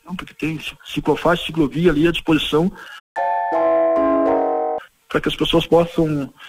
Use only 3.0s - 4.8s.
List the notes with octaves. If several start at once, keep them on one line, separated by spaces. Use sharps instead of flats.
C#5 F5 G5 A5 A6
E4 B4 E5 F#5 G#5 C6
C#4 E4 G#4 E5 C6
B4 D#5
A#4 C#5 D#5 F#5 G5 A#5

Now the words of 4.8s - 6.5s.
para que as pessoas possam,